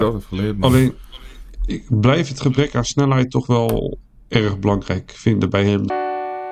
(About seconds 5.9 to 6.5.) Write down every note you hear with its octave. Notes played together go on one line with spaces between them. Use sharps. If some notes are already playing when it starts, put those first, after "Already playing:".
Already playing: D4 F#4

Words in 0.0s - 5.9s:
ik dat heb geleerd. maar- Alleen, ik blijf het gebrek aan snelheid toch wel erg belangrijk vinden bij hem.